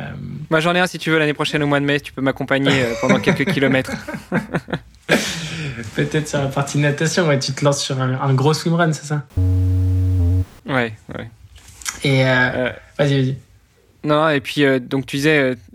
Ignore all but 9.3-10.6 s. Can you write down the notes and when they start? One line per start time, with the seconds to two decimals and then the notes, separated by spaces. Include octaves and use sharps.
9.37 F#2
10.19 F2
10.30 F#2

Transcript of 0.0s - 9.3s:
Moi j'en ai un si tu veux l'année prochaine au mois de mai, tu peux m'accompagner pendant quelques kilomètres. Peut-être sur la partie natation, ouais, tu te lances sur un, gros swimrun, c'est ça?